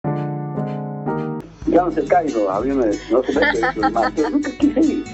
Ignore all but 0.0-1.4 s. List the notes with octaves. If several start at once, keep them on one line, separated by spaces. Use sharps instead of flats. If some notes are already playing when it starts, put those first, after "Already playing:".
D3 F3 G#3 D4
D3 G#3 C4
D#3 A#3 D#4 G4 A#4